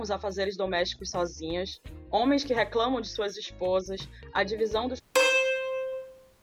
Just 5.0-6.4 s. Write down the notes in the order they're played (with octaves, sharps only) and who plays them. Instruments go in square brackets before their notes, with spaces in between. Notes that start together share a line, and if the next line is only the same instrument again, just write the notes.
[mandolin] C5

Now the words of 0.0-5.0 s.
os afazeres domésticos sozinhas, homens que reclamam de suas esposas, a divisão dos